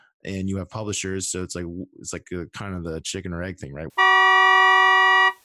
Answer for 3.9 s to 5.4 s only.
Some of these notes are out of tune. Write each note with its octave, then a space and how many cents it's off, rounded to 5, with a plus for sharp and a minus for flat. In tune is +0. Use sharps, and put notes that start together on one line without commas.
F#4 +30 B5 -40 D6 +0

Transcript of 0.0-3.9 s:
and you have publishers. So it's like it's like a, kind of the chicken or egg thing, right?